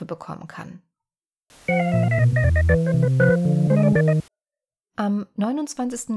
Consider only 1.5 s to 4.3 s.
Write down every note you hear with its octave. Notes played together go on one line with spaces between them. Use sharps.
F3 F#5
F5
A#2 E5
F5
E5
B2 D#5
D#5
E2 D5
D#5
E3 D5
C5
C3
B4
F3 B4
D3
G#3 C5
D#5
D5
D#3 D5
D#5